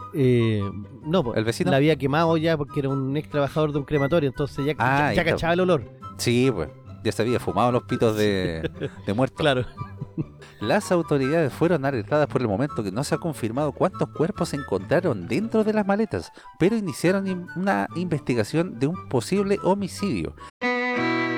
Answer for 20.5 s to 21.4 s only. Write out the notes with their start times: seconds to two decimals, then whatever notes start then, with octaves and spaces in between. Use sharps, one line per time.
20.62 B3
20.94 B2 E4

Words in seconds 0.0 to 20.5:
Eh, no, ¿El vecino? la había quemado ya porque era un ex trabajador de un crematorio, entonces ya, Ah, ya, ya ya. cachaba el olor. Sí, pues. Ya se había fumado los pitos de, de muertos. Claro. Las autoridades fueron alertadas por el momento que no se ha confirmado cuántos cuerpos se encontraron dentro de las maletas, pero iniciaron in- una investigación de un posible homicidio.